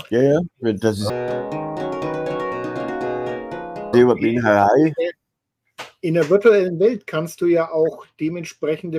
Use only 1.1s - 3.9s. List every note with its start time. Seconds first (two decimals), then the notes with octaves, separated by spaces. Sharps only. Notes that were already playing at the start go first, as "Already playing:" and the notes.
Already playing: B2 G#4 A#4
1.28 G#3 C#4
1.52 D#3
1.77 F#3 C#4
1.92 A#4
2.02 D#3 B4
2.14 B4
2.26 F#3 C#4 C#5
2.40 A#4
2.52 B2
2.64 D#4
2.76 A#3 C#4 F4
2.88 F#4
3.01 B2 G#4
3.26 A#3 C#4 A#4
3.51 F3 B4
3.76 G#3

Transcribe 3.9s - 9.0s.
ja. eben In der virtuellen Welt kannst du ja auch dementsprechende